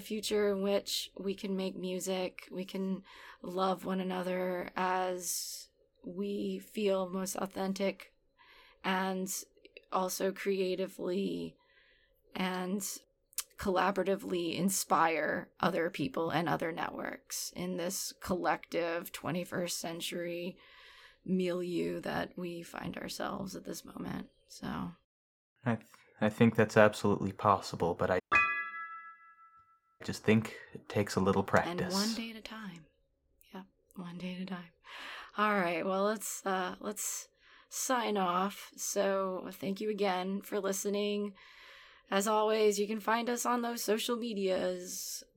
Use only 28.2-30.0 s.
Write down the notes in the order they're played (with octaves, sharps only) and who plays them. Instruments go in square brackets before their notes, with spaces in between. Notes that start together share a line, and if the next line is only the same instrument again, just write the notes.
[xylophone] D6 D#7 [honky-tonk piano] E6 G#6 B6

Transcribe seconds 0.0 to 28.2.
future in which we can make music, we can love one another as we feel most authentic, and also creatively and collaboratively inspire other people and other networks in this collective 21st century milieu that we find ourselves at this moment. So I I think that's absolutely possible, but I